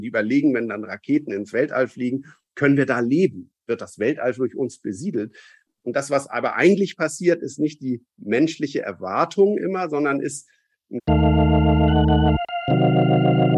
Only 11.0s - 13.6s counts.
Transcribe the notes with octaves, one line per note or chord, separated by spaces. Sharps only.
D#2 D#3 A3 F5
F#5
F#5
F5
F5
C3 D#3 F#3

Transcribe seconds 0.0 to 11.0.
die überlegen, wenn dann Raketen ins Weltall fliegen, können wir da leben? Wird das Weltall durch uns besiedelt? Und das, was aber eigentlich passiert, ist nicht die menschliche Erwartung immer, sondern ist im